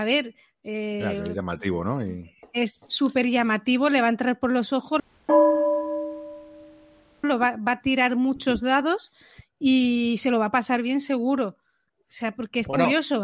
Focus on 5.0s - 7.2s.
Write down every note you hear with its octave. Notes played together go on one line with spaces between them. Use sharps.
D#4 D5 B5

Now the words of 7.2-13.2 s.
lo va, va a tirar muchos dados y se lo va a pasar bien seguro. O sea, porque es bueno, curioso.